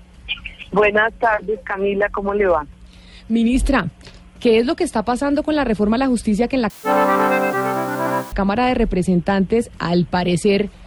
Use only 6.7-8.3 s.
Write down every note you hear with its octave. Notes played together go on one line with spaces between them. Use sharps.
D3 G3 C4 A4
A4
G4
A4
C5
C5
C3 G3 C4 G4
A4
E4
D4
E4
D4
E4